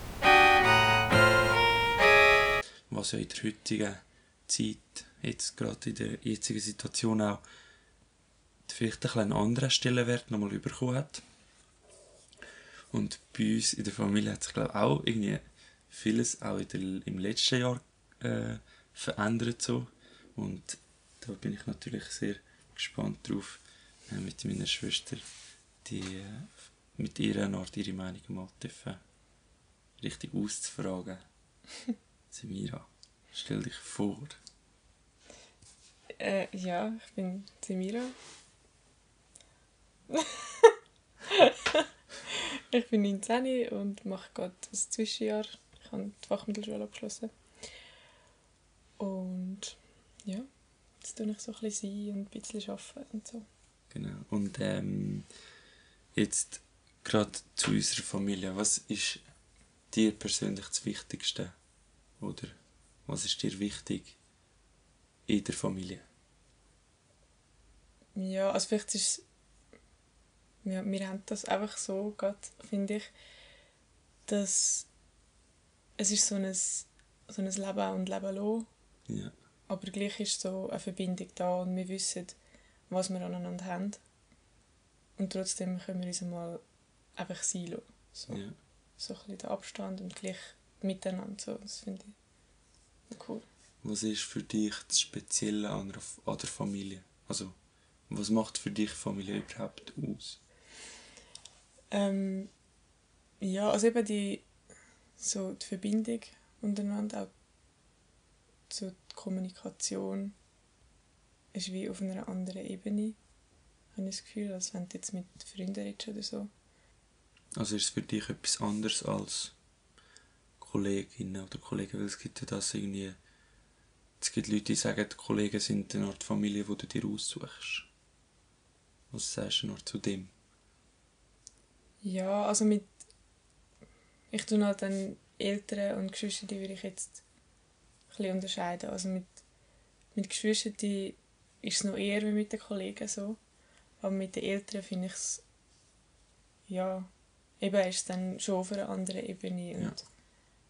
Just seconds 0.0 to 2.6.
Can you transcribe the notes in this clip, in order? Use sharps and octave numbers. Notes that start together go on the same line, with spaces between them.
D4 F#4 G4 G5 G#5 D#6
A2 F#5 A#5 D#6
A2 F4 C5 F6
A#4
G#4 C#5 D#5 E5 D6 D#6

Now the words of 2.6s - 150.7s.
was ja in der heutigen Zeit, jetzt gerade in der jetzigen Situation auch, vielleicht einen anderen Stellenwert nochmal bekommen hat. Und bei uns in der Familie hat sich, glaube ich, auch irgendwie vieles auch der, im letzten Jahr äh, verändert. So. Und da bin ich natürlich sehr gespannt drauf, äh, mit meiner Schwester die, äh, mit ihrer Art ihre Meinung mal dürfen, richtig auszufragen. Samira, stell dich vor. Äh, ja, ich bin Samira. ich bin 19 und mache gerade das Zwischenjahr. Ich habe die Fachmittelschule abgeschlossen. Und ja, jetzt tue ich so ein bisschen sein und ein bisschen arbeiten und so. Genau. Und ähm, jetzt gerade zu unserer Familie. Was ist dir persönlich das Wichtigste? Oder was ist dir wichtig in der Familie? Ja, also vielleicht ist ja, wir haben das einfach so, finde ich, dass es ist so ein, so ein Leben und Leben lassen. Ja. Aber gleich ist so eine Verbindung da und wir wissen, was wir aneinander haben. Und trotzdem können wir uns mal einfach sein lassen. So, ja. so ein bisschen der Abstand und gleich miteinander. So, das finde ich cool. Was ist für dich das Spezielle an der, an der Familie? Also, was macht für dich Familie überhaupt aus? Ähm, ja, also eben die, so die Verbindung untereinander, auch so die Kommunikation ist wie auf einer anderen Ebene, habe ich das Gefühl, als wenn du jetzt mit Freunden redest oder so. Also ist es für dich etwas anderes als Kolleginnen oder Kollegen, weil es gibt ja das irgendwie, es gibt Leute, die sagen, die Kollegen sind eine Art Familie, die du dir aussuchst. Was sagst du noch zu dem? Ja, also mit, ich tue halt dann Eltern und Geschwister, die würde ich jetzt ein bisschen unterscheiden. Also mit, mit Geschwistern ist es noch eher wie mit den Kollegen so, aber mit den Eltern finde ich es, ja, eben ist es dann schon auf einer anderen Ebene und ja